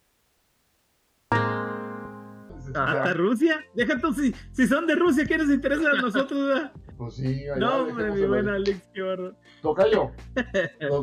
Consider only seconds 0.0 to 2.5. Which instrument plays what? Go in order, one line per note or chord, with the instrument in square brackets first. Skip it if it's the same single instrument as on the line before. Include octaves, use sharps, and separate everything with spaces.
[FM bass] A2 [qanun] G#3 C4 [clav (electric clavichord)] A#3 [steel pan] A#5